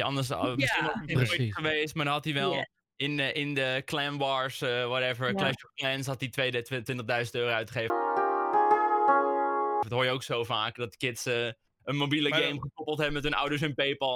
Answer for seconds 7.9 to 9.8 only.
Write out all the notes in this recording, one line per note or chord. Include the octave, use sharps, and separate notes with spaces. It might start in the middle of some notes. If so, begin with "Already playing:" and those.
Already playing: C#4 D#4 F4 G4 A#4
G4
G#4
G#4
C#4